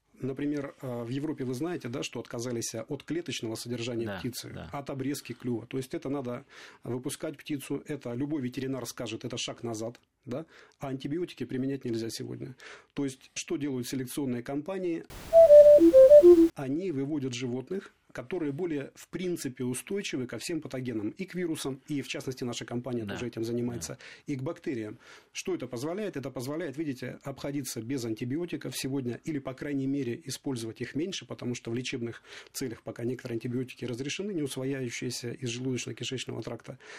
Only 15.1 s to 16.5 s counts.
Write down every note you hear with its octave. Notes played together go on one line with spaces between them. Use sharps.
E5
D5
D5
E4
C5
D5
F4
E4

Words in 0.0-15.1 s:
Например, э, в Европе вы знаете, да, что отказались от клеточного содержания да, птицы, да. от обрезки клюва. То есть это надо выпускать птицу, это любой ветеринар скажет, это шаг назад, да, а антибиотики применять нельзя сегодня. То есть что делают селекционные компании?